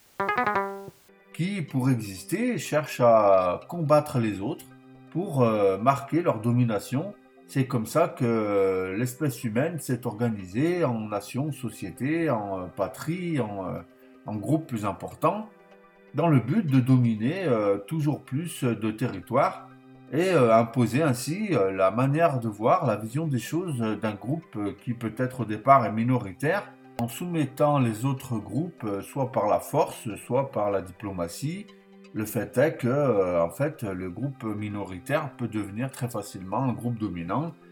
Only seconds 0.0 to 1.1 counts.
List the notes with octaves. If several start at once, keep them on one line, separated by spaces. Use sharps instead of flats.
G3
G#4
B3
G#3
G3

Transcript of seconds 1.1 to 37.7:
qui, pour exister, cherchent à combattre les autres pour euh, marquer leur domination. C'est comme ça que l'espèce humaine s'est organisée en nations, sociétés, en patries, en en groupe plus important, dans le but de dominer euh, toujours plus de territoires et euh, imposer ainsi euh, la manière de voir, la vision des choses d'un groupe qui peut-être au départ est minoritaire, en soumettant les autres groupes soit par la force, soit par la diplomatie. Le fait est que, en fait, le groupe minoritaire peut devenir très facilement un groupe dominant.